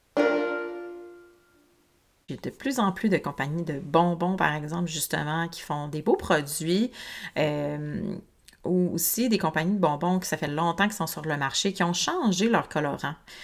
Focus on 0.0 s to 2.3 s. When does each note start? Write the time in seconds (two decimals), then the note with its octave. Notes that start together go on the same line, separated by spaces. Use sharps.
0.17 D4 F4 A#4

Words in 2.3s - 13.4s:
Il y a de plus en plus de compagnies de bonbons, par exemple, justement, qui font des beaux produits. Euh, ou aussi des compagnies de bonbons qui ça fait longtemps qu'ils sont sur le marché, qui ont changé leur colorant.